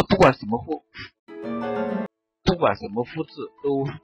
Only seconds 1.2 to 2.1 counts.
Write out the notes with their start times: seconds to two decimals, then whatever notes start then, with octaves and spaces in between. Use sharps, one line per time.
1.28 E4 G#4
1.42 D#2 A#2 D5
1.61 G#4 C5 C#5 F#5 A5
1.75 F#2 A3 C#5 A5 F6
1.89 F3 G3 C5 E5